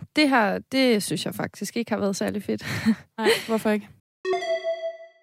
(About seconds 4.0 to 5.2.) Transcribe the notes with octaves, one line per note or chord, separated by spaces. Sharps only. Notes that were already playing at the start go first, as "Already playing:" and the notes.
F#4
F5
E5